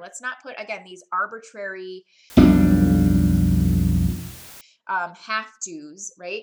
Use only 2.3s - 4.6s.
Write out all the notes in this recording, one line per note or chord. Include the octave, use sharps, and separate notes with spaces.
B1 F2 G3 D4